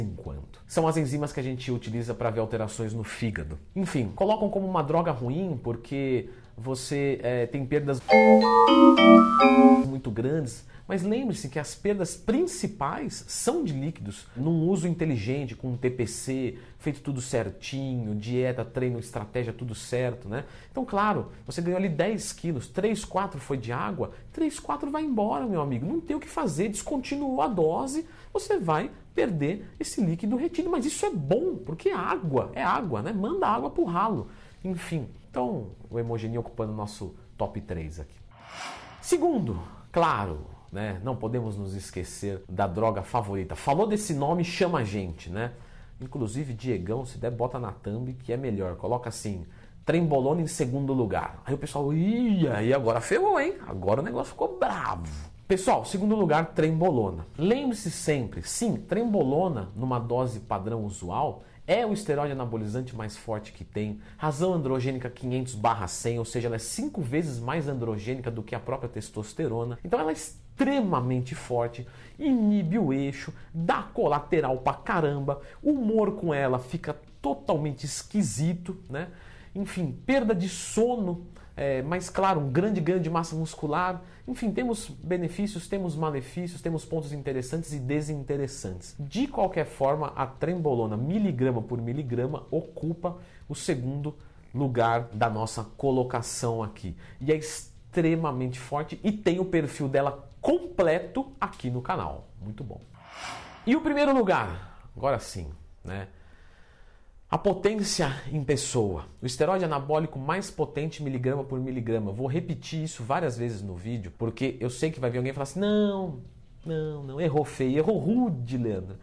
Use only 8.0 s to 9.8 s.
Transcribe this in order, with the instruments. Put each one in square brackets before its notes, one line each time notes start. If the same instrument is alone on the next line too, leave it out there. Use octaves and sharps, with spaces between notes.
[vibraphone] A3 A4 C5 D#5 G5
A#4 A5 B5 D6
C4 D#4 E4 C#5 A#5 D#6
G3 A#3 E4 D5 E5 D6
D6 E6
B3 C4 G#4 C#5 G5